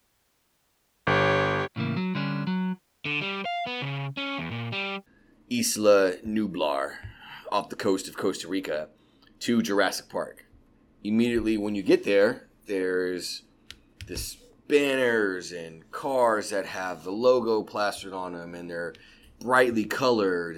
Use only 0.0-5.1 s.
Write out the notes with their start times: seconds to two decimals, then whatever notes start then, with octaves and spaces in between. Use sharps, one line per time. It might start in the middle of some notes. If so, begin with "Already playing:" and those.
1.07 G1 G4 C#5
1.76 A2 C#3 E3 A#3
1.97 F#3
2.15 D3 G3 C#4 D4
2.47 F#3
3.05 D3
3.21 G3
3.45 F5
3.66 B3
3.82 C#3
4.17 C#4
4.38 E2
4.51 A#2
4.72 G3